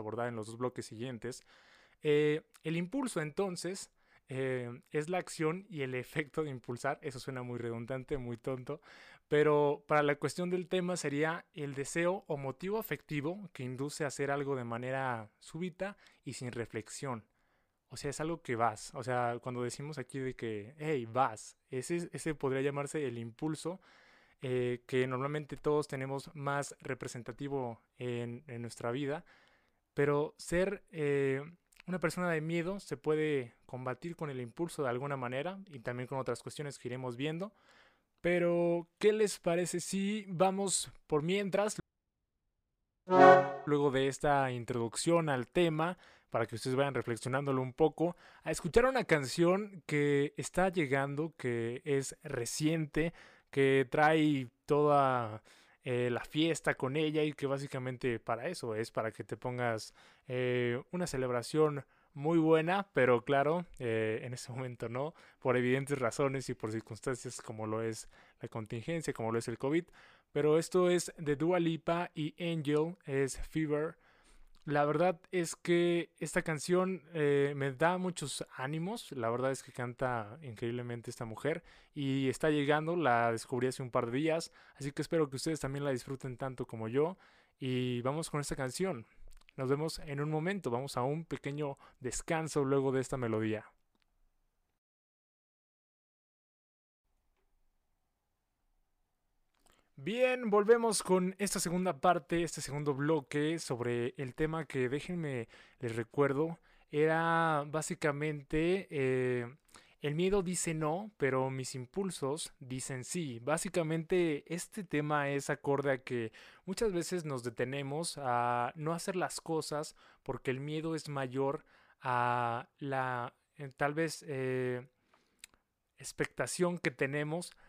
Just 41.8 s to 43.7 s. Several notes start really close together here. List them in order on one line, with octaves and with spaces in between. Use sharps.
F#3 C#3 F#4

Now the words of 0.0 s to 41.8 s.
abordar en los dos bloques siguientes. Eh, el impulso, entonces, eh, es la acción y el efecto de impulsar. Eso suena muy redundante, muy tonto, pero para la cuestión del tema sería el deseo o motivo afectivo que induce a hacer algo de manera súbita y sin reflexión. O sea, es algo que vas. O sea, cuando decimos aquí de que, hey, vas, ese, ese podría llamarse el impulso eh, que normalmente todos tenemos más representativo en, nuestra vida. Pero ser eh, una persona de miedo se puede combatir con el impulso de alguna manera y también con otras cuestiones que iremos viendo. Pero, ¿qué les parece si vamos por mientras,